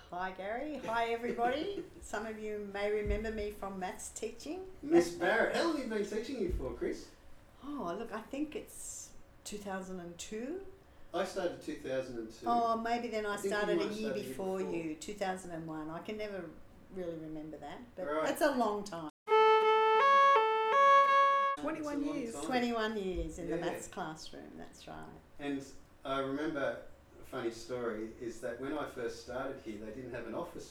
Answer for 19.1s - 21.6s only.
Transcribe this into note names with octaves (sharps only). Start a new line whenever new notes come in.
A4
A4
C#5
A4
C#5
C#5